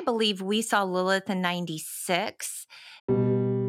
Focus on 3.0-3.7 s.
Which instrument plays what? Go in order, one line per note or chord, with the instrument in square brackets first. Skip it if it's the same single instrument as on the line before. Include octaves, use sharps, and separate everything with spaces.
[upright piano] B2 [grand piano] G3